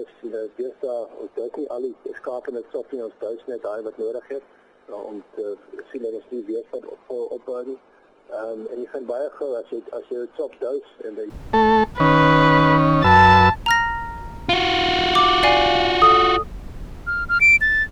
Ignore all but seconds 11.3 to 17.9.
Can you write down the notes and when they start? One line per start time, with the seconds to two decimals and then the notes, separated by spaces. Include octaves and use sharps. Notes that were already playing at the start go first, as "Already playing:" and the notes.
11.53 A3 A4
12.00 D#3 C#4 B4
13.04 F#2 B4 A5 E6
13.66 A#5 F6 A#6
14.49 F4 F#4
15.15 D6
15.43 D5 F5 G#5
16.02 A4 D#6
17.07 F6
17.29 F6
17.41 D7
17.61 A6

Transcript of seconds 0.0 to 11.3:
sien dat dis daar ons dink nie al die skape net so nie ons dous net daai wat nodig het uh, om te sien dat die weer van op opbou. Ehm um, en jy kan baie gou as jy as jy top dous en dan